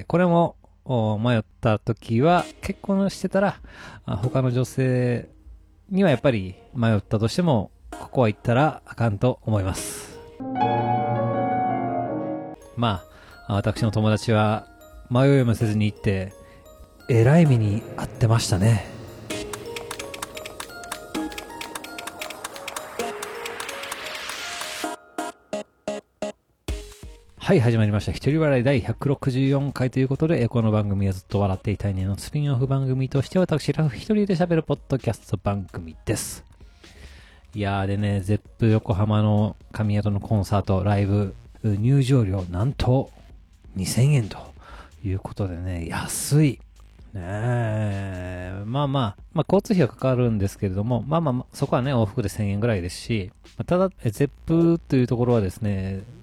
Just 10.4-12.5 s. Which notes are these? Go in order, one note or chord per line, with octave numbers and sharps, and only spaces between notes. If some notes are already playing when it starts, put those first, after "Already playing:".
Already playing: C4
F#5
A#2 G#5
F#5
A#2
C#5
C4 F#5
F#5
C4 F5
D#5
D#3 C#5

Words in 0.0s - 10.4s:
これも、迷った時は、結婚してたら、他の女性にはやっぱり迷ったとしても、ここは行ったらあかんと思います。